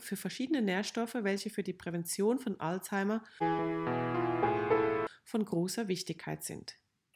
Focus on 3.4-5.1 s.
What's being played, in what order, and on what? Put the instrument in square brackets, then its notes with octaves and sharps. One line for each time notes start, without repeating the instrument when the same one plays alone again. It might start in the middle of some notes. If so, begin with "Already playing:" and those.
Already playing: [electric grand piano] E3 [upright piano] G#4
[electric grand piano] E3
B2
F4
[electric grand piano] A2 [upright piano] G#4
[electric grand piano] E4 [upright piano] A4